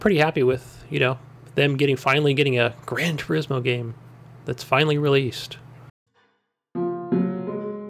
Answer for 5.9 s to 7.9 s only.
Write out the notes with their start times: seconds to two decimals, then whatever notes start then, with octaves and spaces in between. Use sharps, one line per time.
6.75 F3
7.12 F#3
7.47 G#3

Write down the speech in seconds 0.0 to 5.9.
pretty happy with you know them getting finally getting a Gran Turismo game that's finally released.